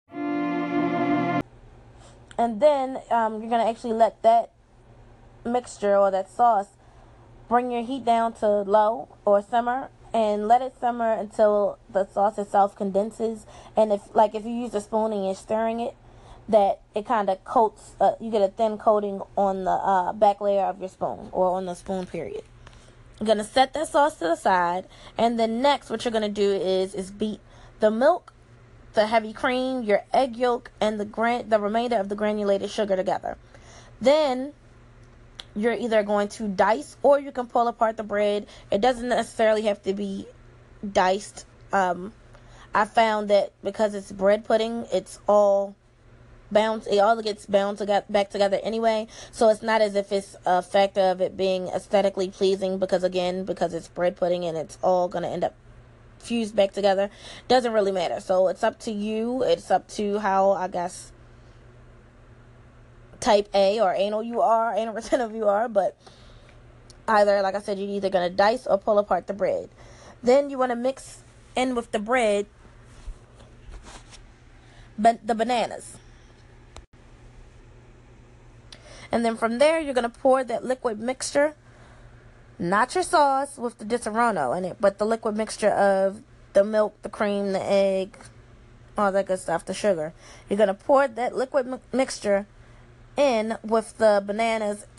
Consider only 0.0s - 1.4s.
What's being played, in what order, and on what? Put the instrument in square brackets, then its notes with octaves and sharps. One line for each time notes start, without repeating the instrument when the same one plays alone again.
[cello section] C3 F3 B3 D4 F4